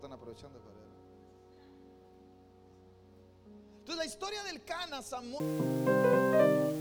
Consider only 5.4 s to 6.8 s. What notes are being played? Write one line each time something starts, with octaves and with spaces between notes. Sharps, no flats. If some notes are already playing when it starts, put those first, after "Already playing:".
Already playing: D#3 C5
C3
G3 C5
B4
C3 C5
D#5
D#3 D5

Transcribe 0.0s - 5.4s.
están aprovechando para ver. Entonces la historia del Cana,